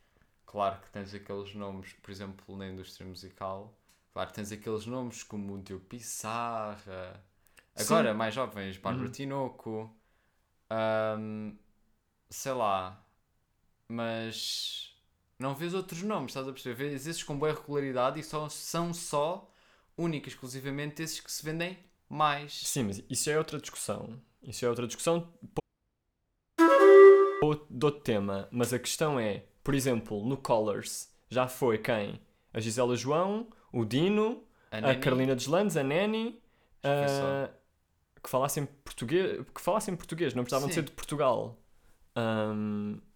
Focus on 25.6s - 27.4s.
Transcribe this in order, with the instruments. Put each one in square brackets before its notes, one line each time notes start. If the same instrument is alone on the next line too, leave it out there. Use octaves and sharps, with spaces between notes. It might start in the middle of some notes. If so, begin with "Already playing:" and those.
[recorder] E4
C#5
G4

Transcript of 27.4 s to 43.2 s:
de outro tema. Mas a questão é, por exemplo, no Colors já foi quem? A Gisela João, o Dino, a, Nani- Carolina Deslandes, a Nani, Acho que falassem português, que falassem português, não precisavam de ser de Portugal. Ahm,